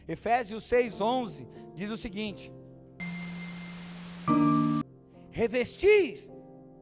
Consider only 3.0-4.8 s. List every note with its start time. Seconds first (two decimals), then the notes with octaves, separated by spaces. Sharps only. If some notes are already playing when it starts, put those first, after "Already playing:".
Already playing: F3 C7
4.28 D#3 A#3 D4 D6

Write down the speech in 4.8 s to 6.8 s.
revestis